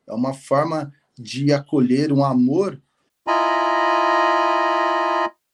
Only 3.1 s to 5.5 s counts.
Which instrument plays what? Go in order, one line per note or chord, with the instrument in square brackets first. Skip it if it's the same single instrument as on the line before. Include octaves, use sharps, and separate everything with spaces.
[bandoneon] E4 F4 D#5 G#5 A#5 B5